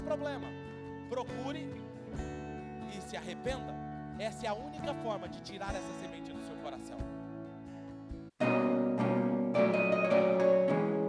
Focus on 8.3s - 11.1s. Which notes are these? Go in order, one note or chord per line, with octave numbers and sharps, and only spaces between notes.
B2 G3 A#3 C#4 D#5
B2 G3 A#3 C#4
A#2 F#3 A3 C#4 D5
D#5
D#5
C#5
A#2 F#3 A3 C#4 D5
C#5
E3 G#3 C#4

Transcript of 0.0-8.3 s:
problema. Procure e se arrependa. Essa é a única forma de tirar essa semente do seu coração.